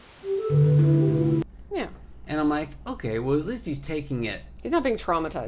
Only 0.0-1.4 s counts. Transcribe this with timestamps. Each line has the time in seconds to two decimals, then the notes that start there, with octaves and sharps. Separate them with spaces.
0.23 G4
0.37 A4
0.50 D3 B4
0.64 D3
0.79 E4
0.94 A3
1.00 G4
1.08 C3 F4
1.21 C3 E4